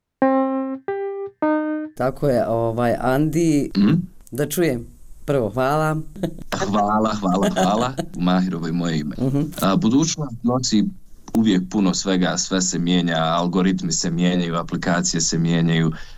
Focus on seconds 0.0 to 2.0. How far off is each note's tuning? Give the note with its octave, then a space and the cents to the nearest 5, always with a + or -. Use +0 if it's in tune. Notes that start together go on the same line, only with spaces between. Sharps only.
C4 +30
G4 +15
D#4 -25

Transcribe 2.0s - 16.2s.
tako je. Ovaj, Andi, mm? da čujem. Prvo, hvala. hvala, hvala, hvala. Mahirovo i moje ime. Uh -huh. A, budućnost nosi uvijek puno svega, sve se mijenja, algoritmi se mijenjaju, aplikacije se mijenjaju.